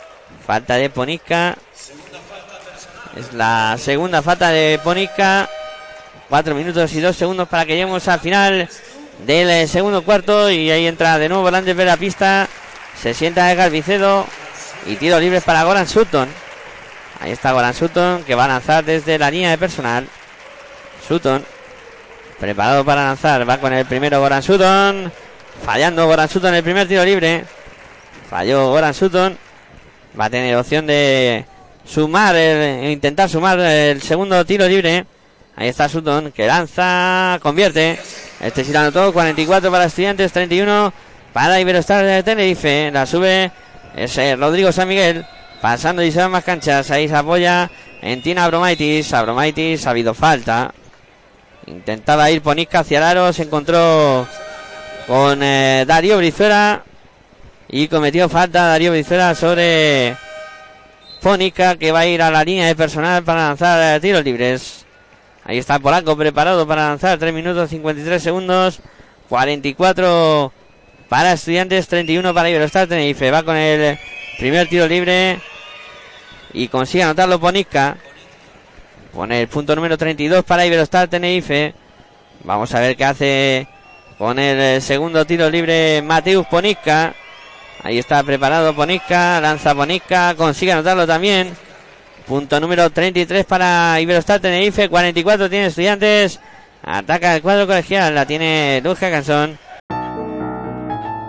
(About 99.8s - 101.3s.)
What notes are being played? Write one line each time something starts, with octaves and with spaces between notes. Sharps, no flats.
B1 A5
B2 A3 D#4
B1
B2 A3 D#4
A2 G#5
A5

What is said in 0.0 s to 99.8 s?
Falta de Ponisca. Es la segunda falta de Ponisca. Cuatro minutos y dos segundos para que lleguemos al final del eh, segundo cuarto. Y ahí entra de nuevo volante de la pista. Se sienta Edgar Vicedo. Y tiro libre para Goran Sutton. Ahí está Goran Sutton que va a lanzar desde la línea de personal. Sutton. Preparado para lanzar. Va con el primero Goran Sutton. Fallando Goran Sutton el primer tiro libre. Falló Goran Sutton. Va a tener opción de sumar, el- intentar sumar el segundo tiro libre. Ahí está Sutton que lanza, convierte. Este la anotó, 44 para Estudiantes, 31 para Iberostar de Tenerife. La sube ese Rodrigo San Miguel. Pasando y se van más canchas. Ahí se apoya en Tina Abromaitis. Abromaitis ha habido falta. Intentaba ir Ponisca hacia el aro. Se encontró con eh, Darío Brizuela. Y cometió falta Darío Brizuela sobre Ponica que va a ir a la línea de personal para lanzar eh, tiros libres. Ahí está Polanco preparado para lanzar 3 minutos 53 segundos. 44 para estudiantes, 31 para Iberostar Tenerife. Va con el primer tiro libre. y consigue anotarlo Ponisca. Pone el punto número 32 para Iberostar Tenerife. Vamos a ver qué hace con el segundo tiro libre Mateus Ponisca. Ahí está preparado Ponisca, lanza Ponisca, consigue anotarlo también. Punto número 33 para Iberostar Tenerife, 44 tiene estudiantes. Ataca el cuadro colegial, la tiene Luz Hackanson.